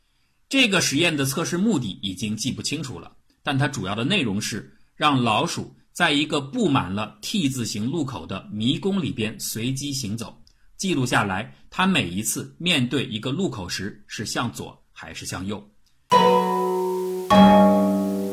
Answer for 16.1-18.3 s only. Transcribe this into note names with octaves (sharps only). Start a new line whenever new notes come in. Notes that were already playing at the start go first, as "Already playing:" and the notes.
F#3 B4 B5
G2 G3 C#4 D4 D#5 G#5 C#6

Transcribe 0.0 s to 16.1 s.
这个实验的测试目的已经记不清楚了，但它主要的内容是让老鼠在一个布满了 T 字形路口的迷宫里边随机行走，记录下来它每一次面对一个路口时是向左还是向右。